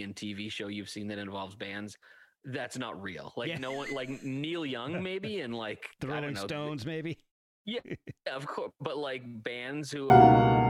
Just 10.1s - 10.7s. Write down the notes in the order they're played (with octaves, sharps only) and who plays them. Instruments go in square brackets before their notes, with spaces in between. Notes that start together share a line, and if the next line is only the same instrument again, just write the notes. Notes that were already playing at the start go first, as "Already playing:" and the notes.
Already playing: [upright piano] C#2 B2 G3 A#3 F5 F#5